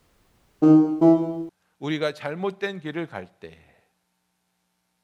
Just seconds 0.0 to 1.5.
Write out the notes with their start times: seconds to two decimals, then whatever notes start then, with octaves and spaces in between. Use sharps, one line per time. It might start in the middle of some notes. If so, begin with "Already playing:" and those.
0.62 D#3
1.01 E3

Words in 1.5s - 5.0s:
우리가 잘못된 길을 갈 때